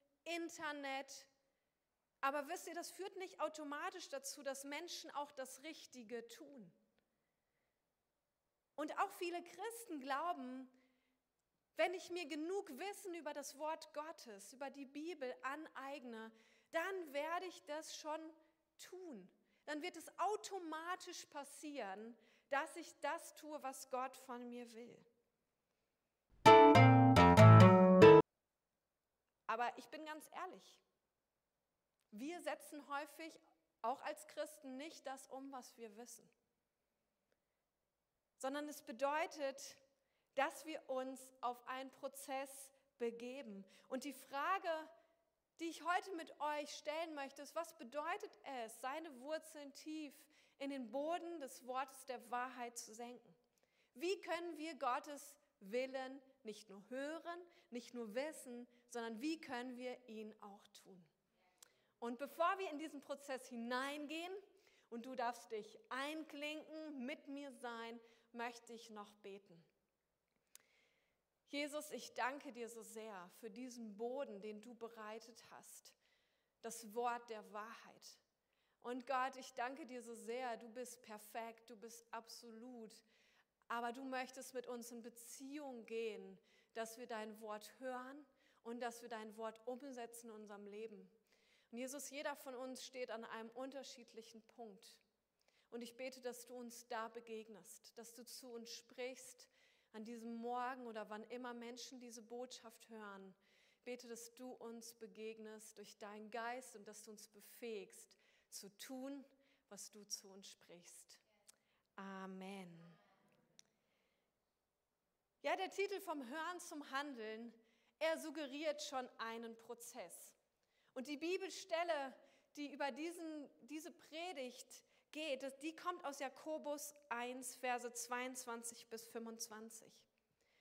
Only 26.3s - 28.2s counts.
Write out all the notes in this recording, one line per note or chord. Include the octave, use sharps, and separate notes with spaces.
D4 E4 A4
A#2 C4 F5
F2
A2 E3
F#3
D#3 E4 A4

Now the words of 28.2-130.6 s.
Aber ich bin ganz ehrlich, wir setzen häufig auch als Christen nicht das um, was wir wissen, sondern es bedeutet, dass wir uns auf einen Prozess begeben. Und die Frage, die ich heute mit euch stellen möchte, ist, was bedeutet es, seine Wurzeln tief in den Boden des Wortes der Wahrheit zu senken? Wie können wir Gottes Willen nicht nur hören, nicht nur wissen, sondern wie können wir ihn auch tun? Und bevor wir in diesen Prozess hineingehen und du darfst dich einklinken, mit mir sein, möchte ich noch beten. Jesus, ich danke dir so sehr für diesen Boden, den du bereitet hast, das Wort der Wahrheit. Und Gott, ich danke dir so sehr, du bist perfekt, du bist absolut, aber du möchtest mit uns in Beziehung gehen, dass wir dein Wort hören und dass wir dein Wort umsetzen in unserem Leben. Und Jesus, jeder von uns steht an einem unterschiedlichen Punkt. Und ich bete, dass du uns da begegnest, dass du zu uns sprichst an diesem Morgen oder wann immer Menschen diese Botschaft hören. Bete, dass du uns begegnest durch deinen Geist und dass du uns befähigst zu tun, was du zu uns sprichst. Amen. Ja, der Titel vom Hören zum Handeln, er suggeriert schon einen Prozess. Und die Bibelstelle, die über diesen, diese Predigt geht, die kommt aus Jakobus 1, Verse 22 bis 25.